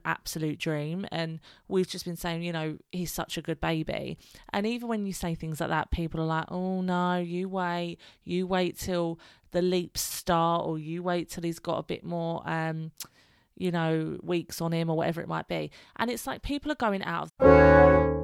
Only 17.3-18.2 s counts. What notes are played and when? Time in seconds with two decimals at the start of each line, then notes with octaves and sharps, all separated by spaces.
17.42 D#2 C#4 F#4 A4 C5 C#5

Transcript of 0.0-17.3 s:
absolute dream. And we've just been saying, you know, he's such a good baby. And even when you say things like that, people are like, oh, no, you wait, you wait till the leaps start or you wait till he's got a bit more, um, you know, weeks on him or whatever it might be. And it's like people are going out of